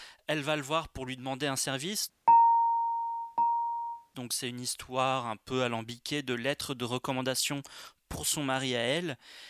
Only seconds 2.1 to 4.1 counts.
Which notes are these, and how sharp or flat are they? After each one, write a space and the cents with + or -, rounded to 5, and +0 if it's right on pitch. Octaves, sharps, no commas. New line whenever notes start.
A#5 -10
A#5 +5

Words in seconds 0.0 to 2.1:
elle va le voir pour lui demander un service.